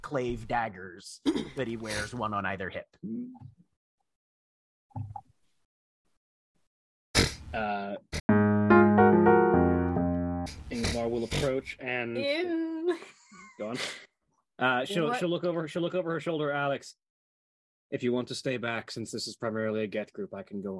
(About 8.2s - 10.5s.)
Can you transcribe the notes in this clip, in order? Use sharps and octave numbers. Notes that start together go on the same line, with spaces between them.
G#2
G#3 F4 G#4
F#4 A#4
F3
F#4 A#4
F2
F2